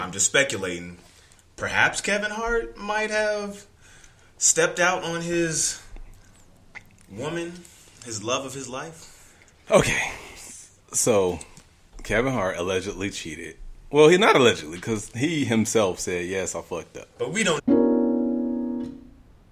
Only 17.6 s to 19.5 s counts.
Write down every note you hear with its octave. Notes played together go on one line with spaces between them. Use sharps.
B3 C#4 D4 E4 F#4 A#4